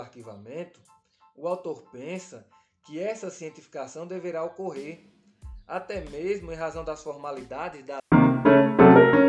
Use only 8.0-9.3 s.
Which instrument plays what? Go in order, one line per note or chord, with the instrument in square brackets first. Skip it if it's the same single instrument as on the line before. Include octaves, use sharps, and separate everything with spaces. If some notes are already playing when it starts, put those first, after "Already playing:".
[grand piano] C3 D#3 A#3
C#3 A3 C#4
[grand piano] C3 F#3 A3 C#4 [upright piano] A4
[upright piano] A#4
[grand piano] C#4